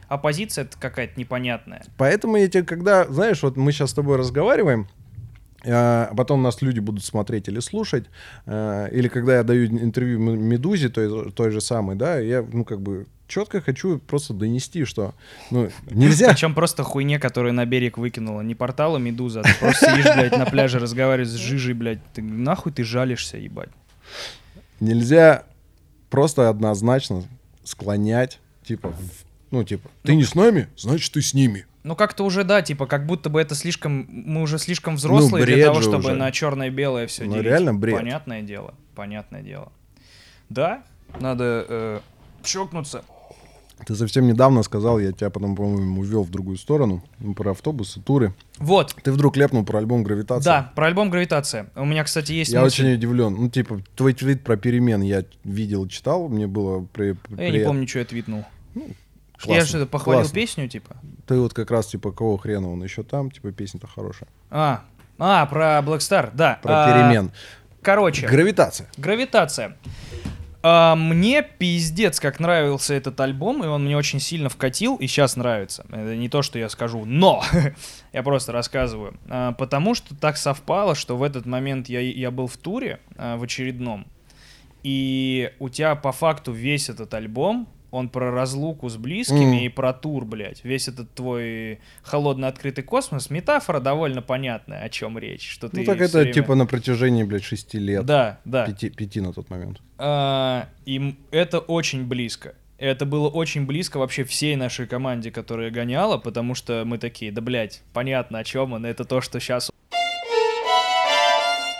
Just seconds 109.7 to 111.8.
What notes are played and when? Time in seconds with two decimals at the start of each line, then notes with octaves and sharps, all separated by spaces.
109.92 F5
110.27 A4 A#4
110.64 E5 F#5 B5
111.06 D5 E5 F5 A5 B5 G6
111.40 F5 F6